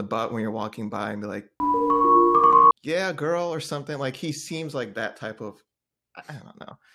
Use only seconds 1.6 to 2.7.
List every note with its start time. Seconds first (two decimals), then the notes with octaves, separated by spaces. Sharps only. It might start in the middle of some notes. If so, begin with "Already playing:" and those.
Already playing: D4 B5
1.74 A#4
1.90 C#6
2.04 F4
2.35 A#4 D6
2.44 C#6
2.53 C6